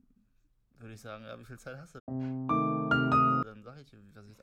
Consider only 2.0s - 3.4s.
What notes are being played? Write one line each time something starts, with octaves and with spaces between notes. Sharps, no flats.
C3
D#3 A3 D6
C3 F6
D#6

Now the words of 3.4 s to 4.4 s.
Dann sage ich, was ich.